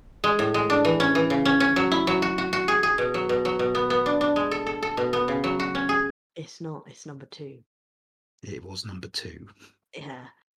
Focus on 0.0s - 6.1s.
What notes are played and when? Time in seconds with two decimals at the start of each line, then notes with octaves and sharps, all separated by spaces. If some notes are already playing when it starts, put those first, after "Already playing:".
0.24 G#3
0.39 A2
0.54 G#3
0.70 D4
0.85 E3
1.00 C#4
1.15 E3
1.30 C#3
1.45 C#4
1.60 C#4
1.76 F#3
1.92 E4
2.07 F#3
2.22 F#4
2.38 F#4
2.53 F#4
2.68 G#4
2.83 G#4
2.98 B2
3.14 F#3
3.29 B2
3.45 F#3
3.59 B2
3.75 B3
3.90 B3
4.06 D4
4.21 D4
4.36 G#3
4.51 A4
4.67 A4
4.83 A4
4.97 B2
5.13 B3
5.28 C#3
5.44 F#3
5.60 F#4
5.75 C#4
5.89 G#4